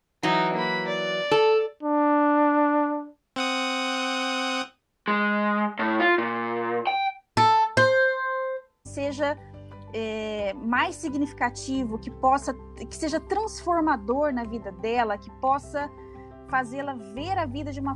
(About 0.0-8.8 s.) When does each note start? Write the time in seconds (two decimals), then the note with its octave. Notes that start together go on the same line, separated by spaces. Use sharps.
0.23 E3 F#3 D#4
0.54 A#3 B5
0.87 D5
1.31 A4
1.83 D4
3.36 C4 F#5 D#6
5.08 G#3
5.79 A2
6.00 F4
6.18 A#2
6.87 G5
7.37 A4
7.77 C5